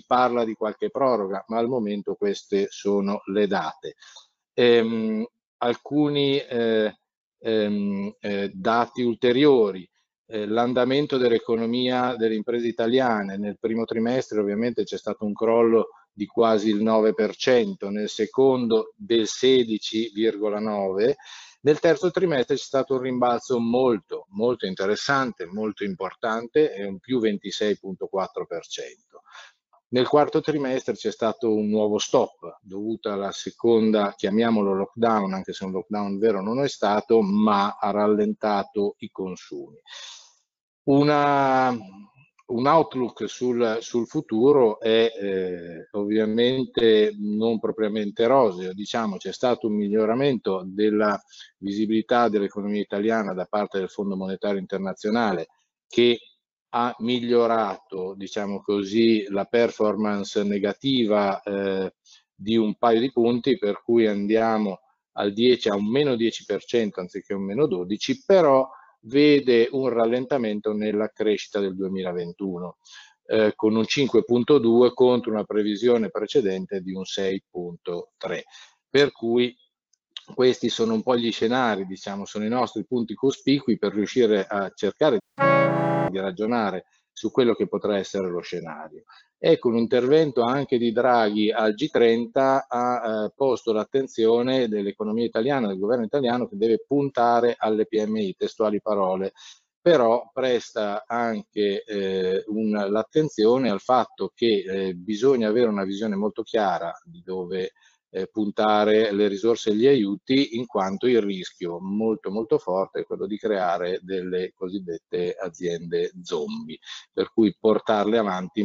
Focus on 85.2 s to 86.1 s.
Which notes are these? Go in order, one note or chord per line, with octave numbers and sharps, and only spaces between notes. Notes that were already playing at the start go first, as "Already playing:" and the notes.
C#3 E3 G3 C#4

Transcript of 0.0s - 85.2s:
parla di qualche proroga, ma al momento queste sono le date. Ehm, alcuni eh, ehm, eh, dati ulteriori, eh, l'andamento dell'economia delle imprese italiane nel primo trimestre ovviamente c'è stato un crollo di quasi il 9%, nel secondo del 16,9%, nel terzo trimestre c'è stato un rimbalzo molto, molto interessante, molto importante, è un più 26,4%. Nel quarto trimestre c'è stato un nuovo stop dovuto alla seconda, chiamiamolo lockdown, anche se un lockdown vero non è stato, ma ha rallentato i consumi. Una, un outlook sul, sul futuro è eh, ovviamente non propriamente roseo, diciamo c'è stato un miglioramento della visibilità dell'economia italiana da parte del Fondo Monetario Internazionale che ha migliorato, diciamo così, la performance negativa eh, di un paio di punti, per cui andiamo al 10 a un meno 10% anziché un meno 12, però vede un rallentamento nella crescita del 2021 eh, con un 5.2 contro una previsione precedente di un 6.3 per cui questi sono un po' gli scenari, diciamo, sono i nostri punti cospicui per riuscire a cercare